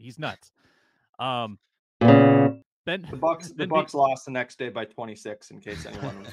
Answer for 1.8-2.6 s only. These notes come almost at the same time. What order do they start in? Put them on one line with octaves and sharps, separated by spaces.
A#2 B3 C#3